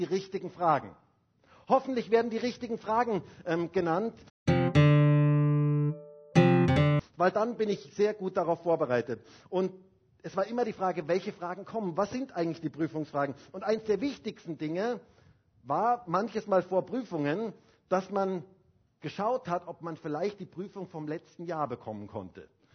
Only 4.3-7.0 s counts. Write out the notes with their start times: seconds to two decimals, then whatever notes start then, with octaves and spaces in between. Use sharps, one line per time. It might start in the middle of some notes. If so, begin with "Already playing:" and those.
4.47 C3 F3
4.75 D3
6.35 C3 F3
6.68 C3
6.76 D3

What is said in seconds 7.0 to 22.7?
weil dann bin ich sehr gut darauf vorbereitet. Und es war immer die Frage, welche Fragen kommen? Was sind eigentlich die Prüfungsfragen? Und eines der wichtigsten Dinge war manches Mal vor Prüfungen, dass man geschaut hat, ob man vielleicht die Prüfung vom letzten Jahr bekommen konnte.